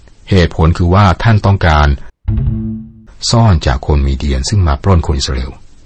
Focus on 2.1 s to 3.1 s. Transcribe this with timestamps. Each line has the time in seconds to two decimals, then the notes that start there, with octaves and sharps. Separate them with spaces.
2.28 A2
2.37 C3
2.46 A2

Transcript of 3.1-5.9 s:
ซ่อนจากคนมีเดียนซึ่งมาปล้นคนอิสราเอล